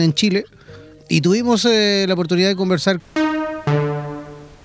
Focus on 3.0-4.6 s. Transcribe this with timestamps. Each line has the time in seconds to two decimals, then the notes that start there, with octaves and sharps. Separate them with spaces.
3.16 D#4
3.67 D3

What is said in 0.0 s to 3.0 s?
en Chile. Y tuvimos eh, la oportunidad de conversar